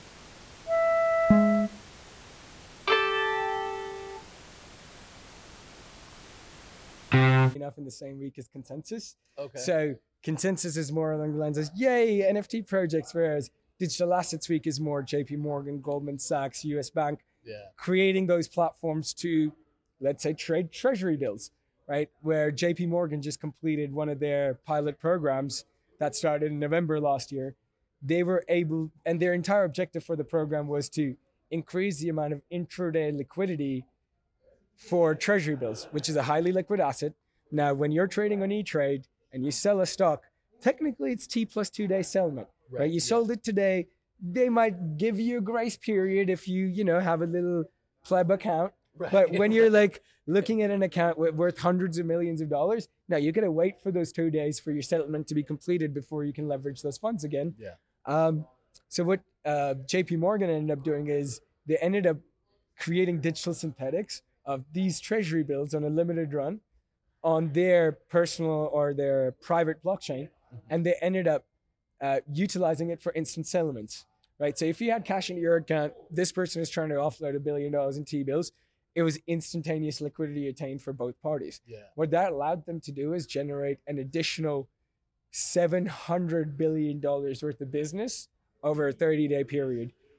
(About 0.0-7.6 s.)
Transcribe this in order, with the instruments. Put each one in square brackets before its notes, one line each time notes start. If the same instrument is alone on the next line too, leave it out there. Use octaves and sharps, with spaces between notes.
[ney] E5
[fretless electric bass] G#3
[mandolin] G4 A4 A5
[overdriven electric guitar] C3